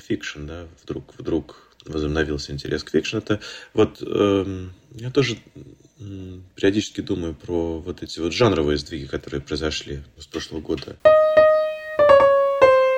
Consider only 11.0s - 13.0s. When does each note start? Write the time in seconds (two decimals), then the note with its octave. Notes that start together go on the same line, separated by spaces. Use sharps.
11.05 D#5
11.37 D#5
11.99 D5
12.09 C#5
12.20 C#5
12.62 C5